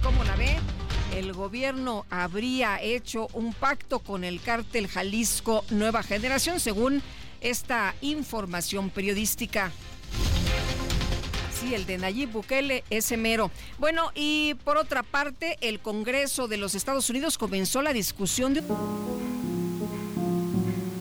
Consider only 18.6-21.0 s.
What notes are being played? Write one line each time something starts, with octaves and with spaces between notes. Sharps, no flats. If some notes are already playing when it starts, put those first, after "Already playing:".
Already playing: F3 D4
G#3
B3
F3
G#3
F3
F#3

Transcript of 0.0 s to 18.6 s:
¿Cómo la ve? El gobierno habría hecho un pacto con el cártel Jalisco Nueva Generación, según esta información periodística. Sí, el de Nayib Bukele, ese mero. Bueno, y por otra parte, el Congreso de los Estados Unidos comenzó la discusión de